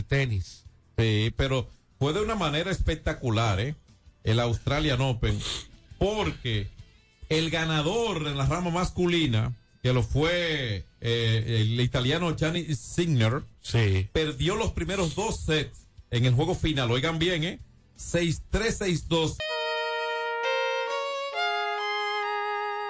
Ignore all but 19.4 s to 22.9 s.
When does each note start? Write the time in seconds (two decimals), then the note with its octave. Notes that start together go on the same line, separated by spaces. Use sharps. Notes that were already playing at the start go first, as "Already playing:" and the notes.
Already playing: D#5
19.51 A#4
20.43 C5
20.89 C#5
21.35 G#4 F5
21.80 C6
22.26 A#5